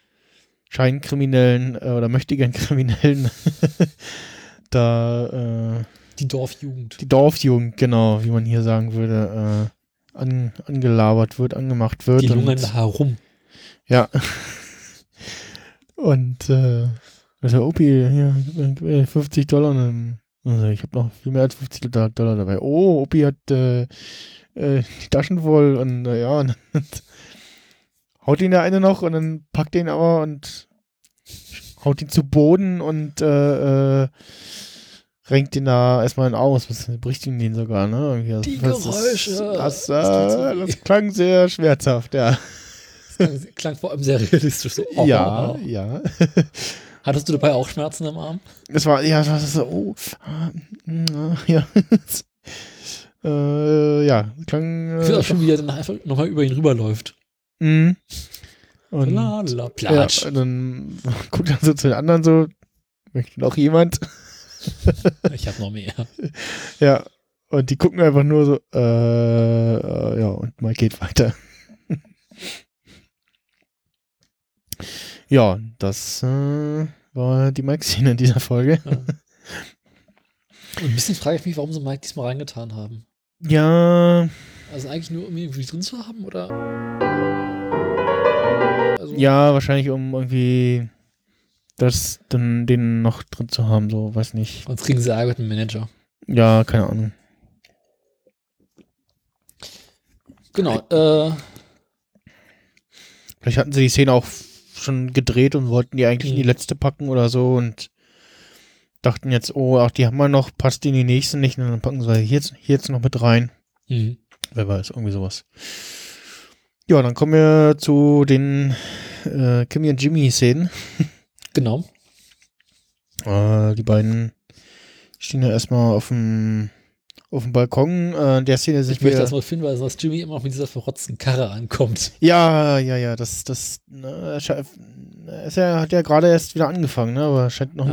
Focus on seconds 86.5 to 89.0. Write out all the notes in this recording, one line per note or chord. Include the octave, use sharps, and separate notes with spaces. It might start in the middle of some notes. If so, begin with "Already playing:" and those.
Already playing: A#2 A#3 C#4
G2 D3 G3 G4 B4
F#2 C#3 E3 G3 B3 A#4
B4
A#4 C#5
B4 D5
B2 A#3 C#4 A#4
G4 B4
A#4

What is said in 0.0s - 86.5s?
Scheinkriminellen äh, oder mächtigen Kriminellen da äh, Die Dorfjugend. die Dorfjugend, genau, wie man hier sagen würde, äh, an, angelabert wird, angemacht wird. Die lungern da herum. Ja. Und äh, also Opi, hier, gib mir- gib mir 50 Dollar. Und dann, also ich habe noch viel mehr als 50 Dollar dabei. Oh, Opi hat äh, äh, die Taschen voll und äh, ja, und, und haut ihn der eine noch und dann packt ihn aber und haut ihn zu Boden und äh, äh, renkt ihn da erstmal aus. Was bricht ihn den sogar, ne? Das- Die das Geräusche. Das, Das äh, das klang sehr schmerzhaft, ja. Klang, klang vor allem sehr realistisch. So, oh. Ja, ja. Hattest du dabei auch Schmerzen im Arm? Das war, ja, das war so, oh, ah, ja. äh, ja, klang. Ich finde Äh, auch schon, wie er dann einfach nochmal über ihn rüberläuft. mm. Und, La, la, ja, platsch. und dann guckt er so zu den anderen so, möchte noch jemand? Ich habe noch mehr. Ja. Und die gucken einfach nur so, äh, äh, ja, und mal geht weiter. Ja, das äh, war die Mike-Szene in dieser Folge. Ja. Und ein bisschen frage ich mich, warum sie Mike diesmal reingetan haben. Ja, Also eigentlich nur, um ihn irgendwie drin zu haben? Oder?